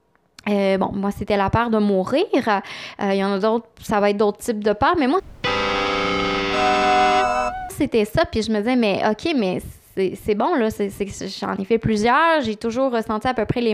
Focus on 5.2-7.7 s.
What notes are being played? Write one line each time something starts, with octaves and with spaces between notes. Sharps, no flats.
C4 G4 G#4 B4
G#3 B3 F#5 E6